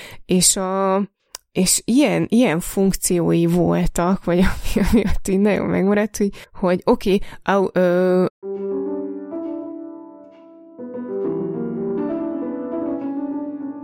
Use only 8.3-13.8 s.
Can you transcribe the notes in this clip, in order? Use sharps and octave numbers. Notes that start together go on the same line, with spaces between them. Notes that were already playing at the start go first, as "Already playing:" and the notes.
G3
G3
C#4
D4
E4
D4
E4
B3
B3
G3
E3
F#3
A#3
G3
D4
E4
D4
C#4
B3
E4
D4
C#4
C#4
D4
D4
C#4